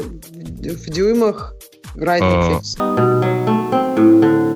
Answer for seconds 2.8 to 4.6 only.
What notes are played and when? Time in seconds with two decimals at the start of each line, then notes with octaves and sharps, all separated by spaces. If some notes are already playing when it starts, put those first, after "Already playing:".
Already playing: G3 B3 D#4
2.97 B2
3.22 F#3
3.47 A3
3.72 C4
3.97 A2
4.22 D3